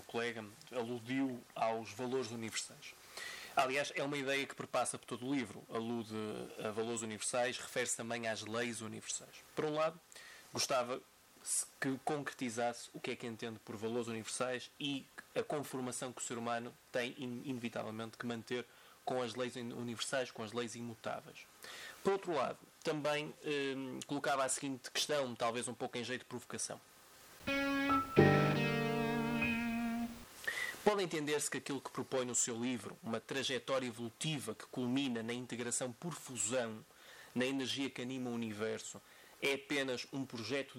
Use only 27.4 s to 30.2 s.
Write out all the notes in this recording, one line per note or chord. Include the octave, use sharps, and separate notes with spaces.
C#4
E6
D3 G3 B3 D#4 G4 A#6
A#3
D#7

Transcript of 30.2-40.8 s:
Pode entender-se que aquilo que propõe no seu livro, uma trajetória evolutiva que culmina na integração por fusão, na energia que anima o universo, é apenas um projeto